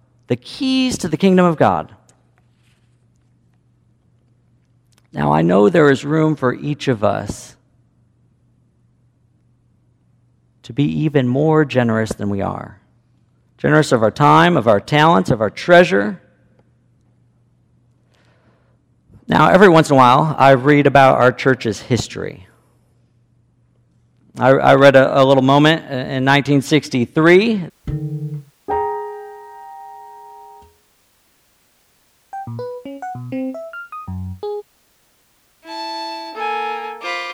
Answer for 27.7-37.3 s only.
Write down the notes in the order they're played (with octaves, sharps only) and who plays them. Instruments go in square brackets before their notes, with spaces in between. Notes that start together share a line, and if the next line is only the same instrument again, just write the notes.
[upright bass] D3 D#3
[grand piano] G#4 G5 A#5
[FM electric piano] G5
A#2
B4
C#4
F#5
B2
C4
E5
F6
D#6
F#2
G#4
[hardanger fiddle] E4 A5
[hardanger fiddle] A#3 [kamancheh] A4 G#5
[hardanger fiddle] F4 C5 [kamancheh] B5 D6